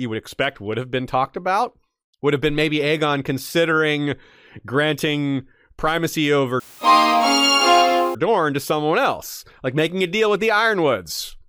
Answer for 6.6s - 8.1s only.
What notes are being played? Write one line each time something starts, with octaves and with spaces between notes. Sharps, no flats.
A#3 D#4 G4 C6 D#6
C#4 G#4 C#6 F6
C4 F4 G#4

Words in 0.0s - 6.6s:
you would expect would have been talked about. Would have been maybe Aegon considering granting primacy over